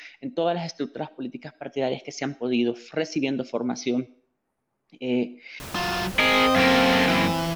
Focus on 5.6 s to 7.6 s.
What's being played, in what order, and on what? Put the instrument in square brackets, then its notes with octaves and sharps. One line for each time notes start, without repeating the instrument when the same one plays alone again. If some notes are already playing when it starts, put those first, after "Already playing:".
[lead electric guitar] F#3 F4
[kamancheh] C4 [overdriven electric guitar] G#4 A#4 [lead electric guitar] D#5
[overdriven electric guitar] F#2 A#3 [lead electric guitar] A4 F5
[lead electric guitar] E3